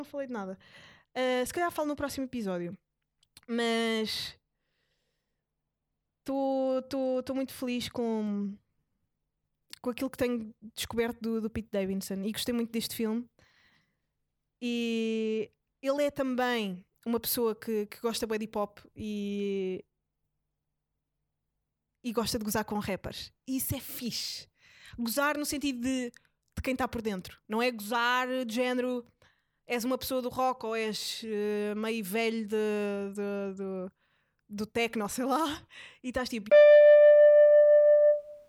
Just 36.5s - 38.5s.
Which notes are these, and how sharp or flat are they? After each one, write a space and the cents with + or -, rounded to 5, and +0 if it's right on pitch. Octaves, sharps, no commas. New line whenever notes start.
D5 +15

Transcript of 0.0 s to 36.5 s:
falei de nada. Uh, se calhar falo no próximo episódio. Mas estou muito feliz com, com aquilo que tenho descoberto do, do Pete Davidson e gostei muito deste filme. E ele é também uma pessoa que, que gosta de hip hop e, e gosta de gozar com rappers. E isso é fixe. Gozar no sentido de, de quem está por dentro. Não é gozar de género és uma pessoa do rock ou és uh, meio velho de, de, de, do techno, sei lá, e estás tipo